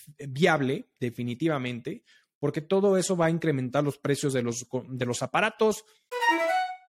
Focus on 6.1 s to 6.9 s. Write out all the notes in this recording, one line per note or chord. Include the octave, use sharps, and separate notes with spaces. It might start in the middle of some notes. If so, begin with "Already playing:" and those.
B4
A#5
E4
E5
F#5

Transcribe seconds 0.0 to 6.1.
viable, definitivamente, porque todo eso va a incrementar los precios de los, de los aparatos